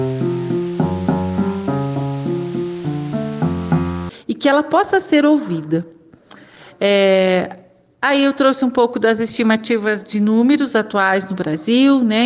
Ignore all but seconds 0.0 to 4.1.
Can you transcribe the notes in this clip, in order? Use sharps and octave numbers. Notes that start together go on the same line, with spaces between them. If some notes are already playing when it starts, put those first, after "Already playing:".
Already playing: C3
F3
F3
F#2
F#2
G3
C#3
C#3
F3
F3
D3
A3
F2
F2